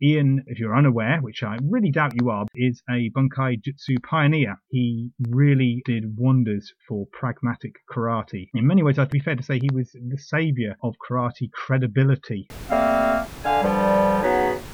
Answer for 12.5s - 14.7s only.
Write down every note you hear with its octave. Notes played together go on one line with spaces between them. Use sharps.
G3 A3 A#3 C4 F5
D3 F5 G#5
G2 D3 F3 G3
C#3 F#3 B3 D#4 G#4 B4